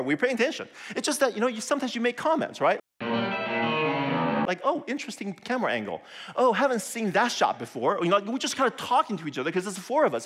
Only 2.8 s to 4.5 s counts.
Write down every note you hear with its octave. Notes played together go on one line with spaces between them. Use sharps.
A#2
G3
E5
A#2
D#3
C#3
E2
D2